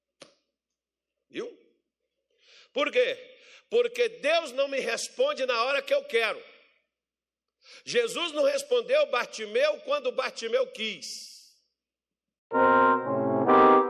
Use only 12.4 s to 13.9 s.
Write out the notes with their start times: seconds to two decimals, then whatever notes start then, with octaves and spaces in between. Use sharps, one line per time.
12.53 B2 C4 A#4 C5
13.05 A2 C3 C#4
13.46 B3 C4 D#4 G4 G#4 A#4